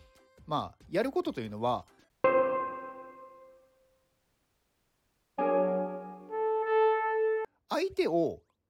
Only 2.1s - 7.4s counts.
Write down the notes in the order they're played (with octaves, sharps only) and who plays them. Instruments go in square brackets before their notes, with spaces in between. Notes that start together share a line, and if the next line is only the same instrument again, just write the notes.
[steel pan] C5
[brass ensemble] F#3 F#4 C#5 [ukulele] D4 G#4 A#4 [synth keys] G#5
[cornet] A4
A4
A4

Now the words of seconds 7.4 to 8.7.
相手を